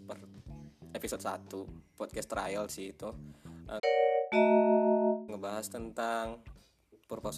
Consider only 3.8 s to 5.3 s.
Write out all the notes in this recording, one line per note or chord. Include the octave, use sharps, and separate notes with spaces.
A#4 C#5 D5 F#5
A3 F#4 D#5 E5 A#5